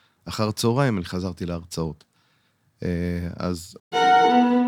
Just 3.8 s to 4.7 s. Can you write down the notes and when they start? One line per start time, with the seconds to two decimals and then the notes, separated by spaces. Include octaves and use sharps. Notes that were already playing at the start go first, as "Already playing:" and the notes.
3.93 A#4 F#5
4.28 B3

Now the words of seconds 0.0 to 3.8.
אחר הצהריים אני חזרתי להרצאות. אה, אז,